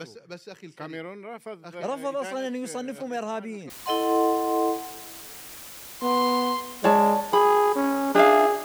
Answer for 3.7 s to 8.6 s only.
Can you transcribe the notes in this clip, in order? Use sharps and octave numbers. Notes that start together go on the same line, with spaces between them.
E4 A4 D#5 F#5 C6
B3 C6
G#3 C#5 D5 A5
G#4 B5
C#4
D4 G#4 E5 F5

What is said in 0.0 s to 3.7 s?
بس بس أخي الكريم كاميرون رفض رفض أصلاً أن إدانة، يصنفهم إرهابيين.